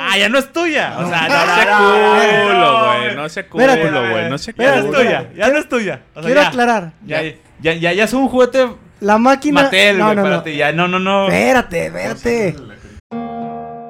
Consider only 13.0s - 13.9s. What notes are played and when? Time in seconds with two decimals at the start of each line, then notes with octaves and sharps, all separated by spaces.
13.11 D#2 A#3
13.42 D#2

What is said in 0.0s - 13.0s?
Ah, ya no es tuya. O sea, No no, sea no, no, culo, no, güey. No sea culo, Espérate, güey. No sea Ya no es Espérate, culo. tuya. Ya no es tuya. O sea, Quiero ya. aclarar. Ya, ya, ya, ya es un juguete La máquina. Mattel, no, güey, no, no. espérate, ya, no, no, no. Espérate, espérate.